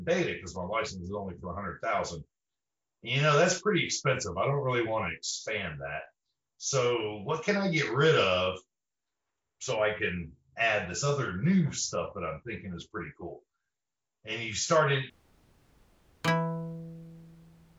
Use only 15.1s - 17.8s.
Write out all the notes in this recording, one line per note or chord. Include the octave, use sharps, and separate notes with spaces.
E3 E4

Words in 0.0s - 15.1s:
data because my license is only for a hundred thousand. You know, that's pretty expensive. I don't really want to expand that. So what can I get rid of so I can add this other new stuff that I'm thinking is pretty cool? and you started